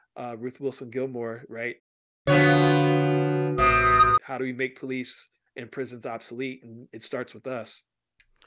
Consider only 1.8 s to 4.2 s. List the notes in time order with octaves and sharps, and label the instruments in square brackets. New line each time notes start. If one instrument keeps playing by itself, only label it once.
[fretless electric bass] D3 [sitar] F3 B3 C#5 [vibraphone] F#4 B4
[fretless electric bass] A1 [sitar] C3 [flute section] D#6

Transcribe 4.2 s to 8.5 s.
How do we make police and prisons obsolete? And it starts with us.